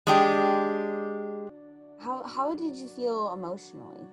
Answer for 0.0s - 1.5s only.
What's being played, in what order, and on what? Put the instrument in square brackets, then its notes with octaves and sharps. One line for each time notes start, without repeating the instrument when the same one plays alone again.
[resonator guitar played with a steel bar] G#3 D4 G4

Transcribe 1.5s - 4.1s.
how how did you feel emotionally?